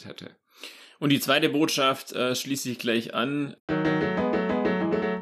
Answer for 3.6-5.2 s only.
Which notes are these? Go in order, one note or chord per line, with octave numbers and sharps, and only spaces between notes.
D#3 F#3
D#3 F#3
F#3 A3
G#3 B3
F#3 A3
G#3 B3
F#3 A3
E3 G#3
F#3 A3
F#3 A3